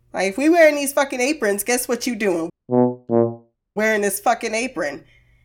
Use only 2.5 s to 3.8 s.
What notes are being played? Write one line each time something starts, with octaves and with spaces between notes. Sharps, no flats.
B2
A#2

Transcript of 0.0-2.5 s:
Like if we wearing these fucking aprons, guess what you doing?